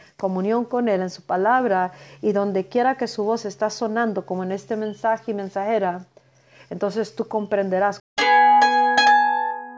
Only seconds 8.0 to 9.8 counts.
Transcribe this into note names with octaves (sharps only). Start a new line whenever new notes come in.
B3 D4 G#4 G#5
G#5
G#5
A5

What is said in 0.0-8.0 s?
comunión con Él, en su palabra, y donde quiera que su voz está sonando, como en este mensaje y mensajera, entonces tú comprenderás